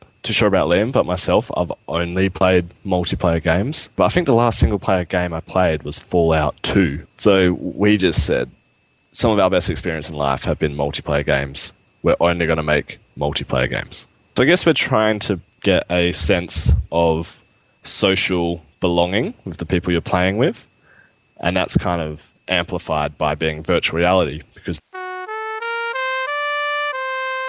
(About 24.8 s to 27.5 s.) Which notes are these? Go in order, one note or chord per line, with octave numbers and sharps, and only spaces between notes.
F#4
A4
A#4
C5
D5
C5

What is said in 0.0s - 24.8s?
too sure about Liam, but myself, I've only played multiplayer games. But I think the last single player game I played was Fallout 2. So we just said some of our best experience in life have been multiplayer games. We're only going to make multiplayer games. So I guess we're trying to get a sense of social belonging with the people you're playing with and that's kind of amplified by being virtual reality because